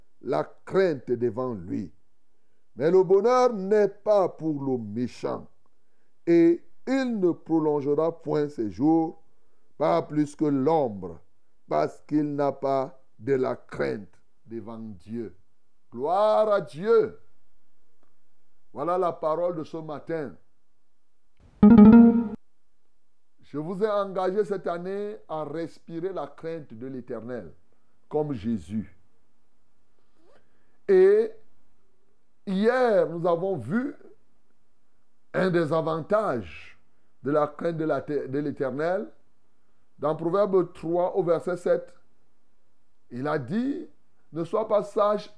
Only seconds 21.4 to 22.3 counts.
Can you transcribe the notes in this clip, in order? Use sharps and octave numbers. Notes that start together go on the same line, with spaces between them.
G#3
A#3
G#3
A3
A#3